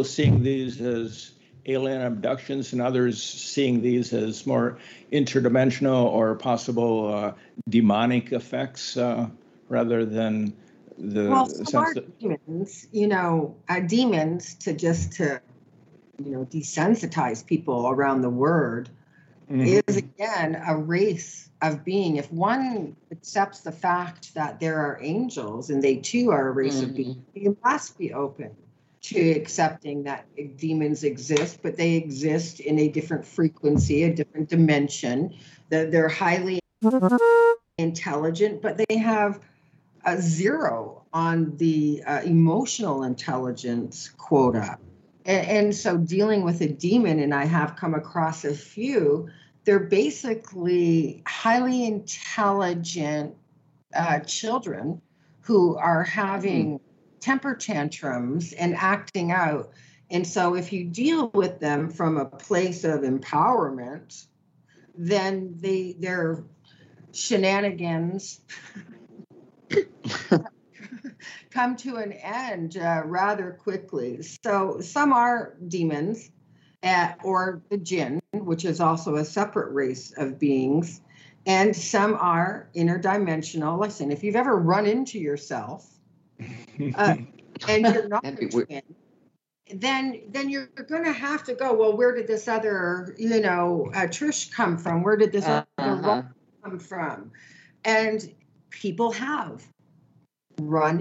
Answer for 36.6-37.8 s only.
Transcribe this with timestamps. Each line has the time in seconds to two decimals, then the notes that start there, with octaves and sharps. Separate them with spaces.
36.82 A3
36.91 C4
37.01 F#3
37.10 B3
37.19 A#4